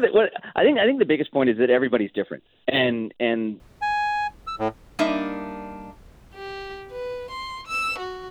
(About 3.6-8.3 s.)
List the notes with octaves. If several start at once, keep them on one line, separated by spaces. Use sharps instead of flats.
G#5
E6
A2
G3 A#3 D4 D#4 E5
G4
B4
C6
E6
F#4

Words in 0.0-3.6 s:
are the, what I think I think the biggest point is that everybody's different, and and